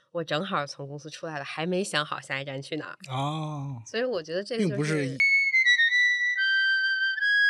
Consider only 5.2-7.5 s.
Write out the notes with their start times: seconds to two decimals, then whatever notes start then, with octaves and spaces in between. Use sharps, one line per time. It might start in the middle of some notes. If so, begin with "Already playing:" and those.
Already playing: C#7
5.53 C7
5.65 B6
5.78 A#6
5.91 B6
6.37 G6
7.17 A6
7.21 G#6